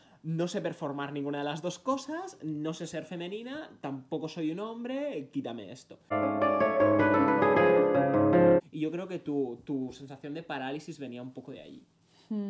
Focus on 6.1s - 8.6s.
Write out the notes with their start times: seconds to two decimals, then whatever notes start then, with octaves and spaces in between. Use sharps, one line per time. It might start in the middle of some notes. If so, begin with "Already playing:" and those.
Already playing: G#2 A3 D5 F5
6.22 C#4
6.41 C#4 D5
6.60 A3 C#5
6.80 G#2 C#5
6.99 D4 B4
7.14 C#3 A4
7.28 B4
7.38 D4 G#4
7.56 F3 G#4
7.76 D4
7.94 C#3
8.14 G#2
8.33 F3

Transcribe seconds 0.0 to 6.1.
no sé performar ninguna de las dos cosas, no sé ser femenina, tampoco soy un hombre, quítame esto.